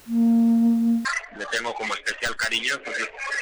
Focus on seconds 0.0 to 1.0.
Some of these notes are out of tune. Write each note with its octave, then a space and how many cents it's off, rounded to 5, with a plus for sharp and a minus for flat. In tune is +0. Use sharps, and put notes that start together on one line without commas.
A#3 -15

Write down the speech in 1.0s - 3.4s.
le tengo como especial cariño, entonces